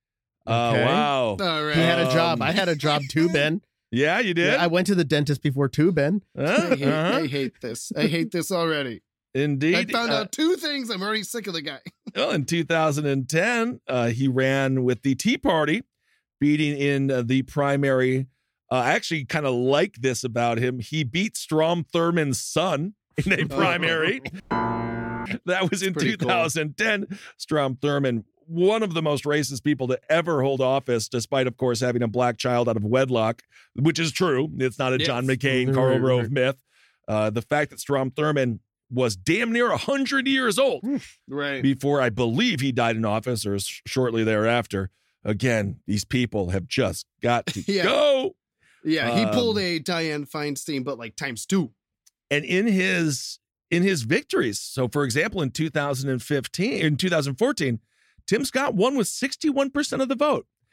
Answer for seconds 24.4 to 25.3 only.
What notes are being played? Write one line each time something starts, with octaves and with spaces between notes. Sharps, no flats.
B1 A#2 B5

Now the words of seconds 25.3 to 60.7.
that was in pretty cool. 2010. Strom Thurmond, one of the most racist people to ever hold office, despite, of course, having a black child out of wedlock, which is true. It's not a Yes. John McCain, Right, Karl right, Rove right. myth. Uh, the fact that Strom Thurmond was damn near 100 years old Right. before I believe he died in office or s- shortly thereafter. Again, these people have just got to Yeah. go. Yeah, he Um, pulled a Dianne Feinstein, but like times two. And in his in his victories, so for example, in 2015, in 2014, Tim Scott won with 61% of the vote.